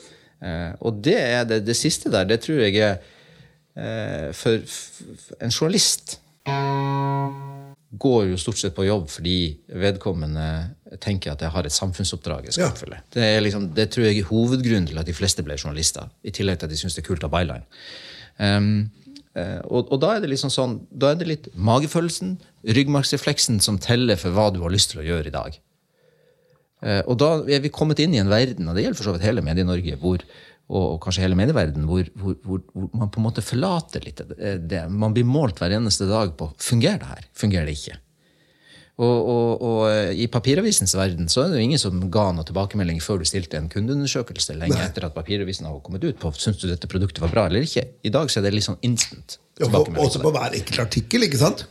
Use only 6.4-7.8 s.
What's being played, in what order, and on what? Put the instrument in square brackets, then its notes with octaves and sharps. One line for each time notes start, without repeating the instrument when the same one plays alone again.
[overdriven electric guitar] C#3